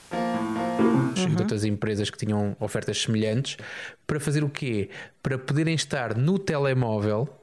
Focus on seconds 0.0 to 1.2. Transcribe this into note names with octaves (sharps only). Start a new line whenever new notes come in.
F3 A#3
A2
F3 A#3
A2 A#3
C3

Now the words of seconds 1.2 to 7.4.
uhum. de outras empresas que tinham ofertas semelhantes para fazer o quê? Para poderem estar no telemóvel